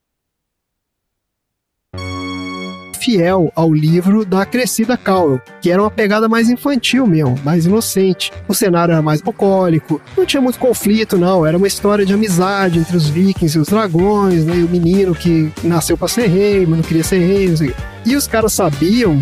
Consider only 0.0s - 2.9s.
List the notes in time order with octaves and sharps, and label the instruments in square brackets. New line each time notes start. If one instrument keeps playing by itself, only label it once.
[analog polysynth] F#2 C#6